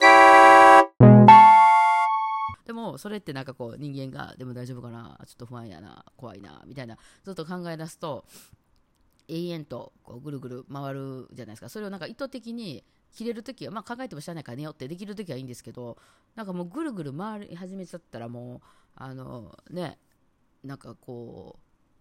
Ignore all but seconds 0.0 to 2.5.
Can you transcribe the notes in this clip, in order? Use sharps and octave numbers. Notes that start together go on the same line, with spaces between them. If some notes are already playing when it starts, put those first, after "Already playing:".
E4 G4 C#5 B6 D7
B2 G#3
F5 A5 C#6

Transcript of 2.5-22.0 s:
でもそれってなんかこう人間がでも大丈夫かな？ちょっと不安やな。怖いな。みたいな。ずっと考え出すと永遠とこうぐるぐる回るじゃないですか。それをなんか意図的に切れるときは、まあ、考えてもしゃあないから寝よってできるときはいいんですけどなんかもうぐるぐる回り始めちゃったらもうあのねなんかこう